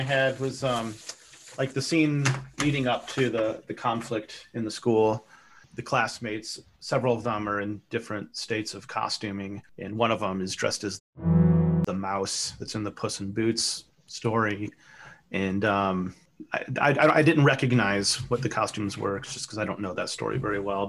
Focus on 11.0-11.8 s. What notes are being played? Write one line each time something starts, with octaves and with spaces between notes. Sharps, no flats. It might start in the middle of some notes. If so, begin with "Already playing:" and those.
F2 E3 F#3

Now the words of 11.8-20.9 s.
the mouse that's in the Puss in Boots story. And um, I, I, I didn't recognize what the costumes were just because I don't know that story very well.